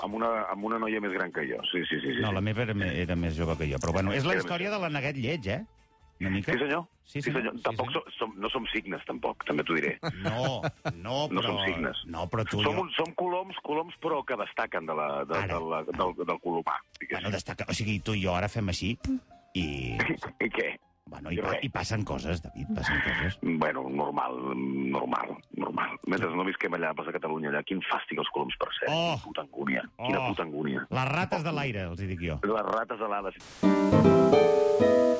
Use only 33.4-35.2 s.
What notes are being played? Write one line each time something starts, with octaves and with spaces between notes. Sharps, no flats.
G3 D4 D#4
A2 D#3 C4 C5
E3 G3 C4 E4 G4
G#4 A4 D5 F#5 G5
B3 E4 D#5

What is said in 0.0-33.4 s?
amb una, amb una noia més gran que jo. Sí, sí, sí. sí. No, la meva era, me- era més jove que jo, però bueno, és la història de la neguet lleig, eh? Una mica. Sí, senyor. Sí, sí, senyor. Sí, Tampoc senyor. som, som, no som signes, tampoc, també t'ho diré. No, no, No però... som signes. No, però tu... som, jo... un, som coloms, coloms, però que destaquen de la, de, Ara. de la, del, del colomà. diguéssim. Bueno, destaca... O sigui, tu i jo ara fem així i... I què? Bueno, i, pa i passen coses, David, passen coses. Bueno, normal, normal, normal. Mentre no visquem allà, pas a Catalunya, allà, quin fàstic els coloms, per cert. Oh! Quina puta angúnia. Quina Oh! puta angúnia. Les rates de l'aire, els hi dic jo. Les rates alades.